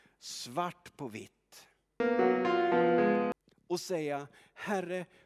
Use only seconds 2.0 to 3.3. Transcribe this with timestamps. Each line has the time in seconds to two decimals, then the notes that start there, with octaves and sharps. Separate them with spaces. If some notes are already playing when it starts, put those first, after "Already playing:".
Already playing: A#3 B3
2.19 F#3
2.45 F4
2.72 F3 B3
2.98 G#3